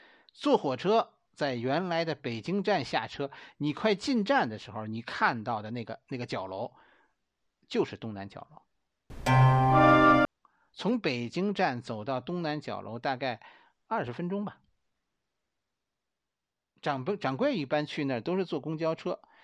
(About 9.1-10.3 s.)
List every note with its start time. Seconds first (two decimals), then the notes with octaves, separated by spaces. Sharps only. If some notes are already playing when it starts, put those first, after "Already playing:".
9.26 C3 G5
9.72 D#4 D5 F5 D6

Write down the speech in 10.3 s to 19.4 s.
从北京站走到东南角楼，大概。二十分钟吧。掌柜掌柜一般去那儿都是坐公交车，